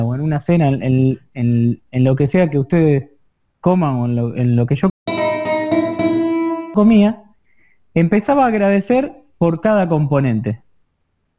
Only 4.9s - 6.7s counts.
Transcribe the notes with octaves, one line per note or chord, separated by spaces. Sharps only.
E4
D#4
D#4
E4
E4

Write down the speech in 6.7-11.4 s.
comía, empezaba a agradecer por cada componente.